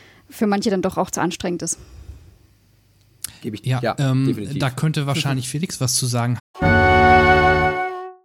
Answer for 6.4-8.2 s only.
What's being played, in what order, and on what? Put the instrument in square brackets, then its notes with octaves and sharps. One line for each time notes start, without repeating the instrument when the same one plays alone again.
[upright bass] F#1 D#2 [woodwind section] A2 D4 F#5 [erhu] F#4